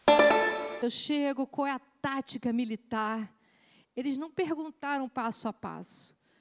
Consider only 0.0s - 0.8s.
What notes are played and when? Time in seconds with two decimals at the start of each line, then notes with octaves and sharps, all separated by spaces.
0.08 D4
0.19 D5
0.30 A4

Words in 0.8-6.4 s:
eu chego, qual é a tática militar. Eles não perguntaram passo a passo.